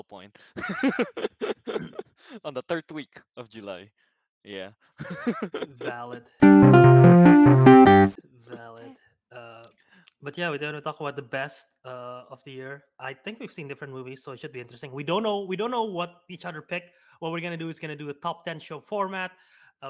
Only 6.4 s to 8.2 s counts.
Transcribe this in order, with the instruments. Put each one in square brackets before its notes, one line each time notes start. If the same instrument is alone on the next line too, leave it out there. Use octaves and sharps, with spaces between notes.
[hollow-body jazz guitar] G3 [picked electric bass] D4
[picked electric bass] C3
[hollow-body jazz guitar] F4
[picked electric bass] C3
F3
D4
C3
[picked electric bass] C4 [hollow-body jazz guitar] G4
[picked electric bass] G2 [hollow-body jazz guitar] G4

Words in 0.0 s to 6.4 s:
point. on the third week of July. Yeah. valid